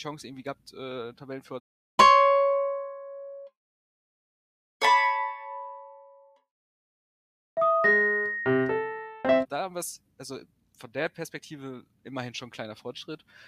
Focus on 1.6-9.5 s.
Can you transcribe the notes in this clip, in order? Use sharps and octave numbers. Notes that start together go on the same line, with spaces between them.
C#5 C6
C#5 A5 B5
E5 D#6
G#3 A#6
C3
A4
C4 E5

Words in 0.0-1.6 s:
Chance irgendwie gehabt, äh, Tabellenführer.